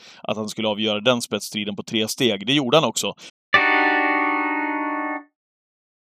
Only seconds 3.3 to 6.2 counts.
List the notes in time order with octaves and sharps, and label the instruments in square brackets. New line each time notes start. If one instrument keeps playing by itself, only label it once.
[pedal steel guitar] D4 D#4 F#4 G4 D5